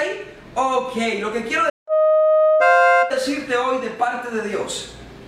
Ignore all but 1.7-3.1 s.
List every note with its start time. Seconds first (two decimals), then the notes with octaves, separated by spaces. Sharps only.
1.90 D#5
2.61 C5 F5